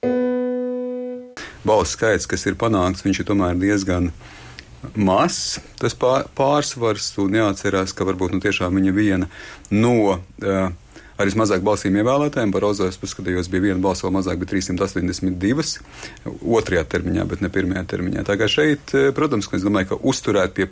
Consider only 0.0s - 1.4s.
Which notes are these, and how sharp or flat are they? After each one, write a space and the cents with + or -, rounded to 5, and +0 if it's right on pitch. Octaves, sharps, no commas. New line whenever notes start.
B3 +15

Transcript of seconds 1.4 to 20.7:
balsu skaits, kas ir panākts, viņš ir tomēr diezgan mazs tas pārsvars, un jāatcerās, ka varbūt nu, tiešām viņa viena no uh, ar vismazāk balsīm ievēlētājiem. Par Ozāles paskatījos, bija viena balss vēl mazāk, bet 382. otrajā termiņā, bet ne pirmajā termiņā. Tā kā šeit, protams, es domāju, ka uzturēt pie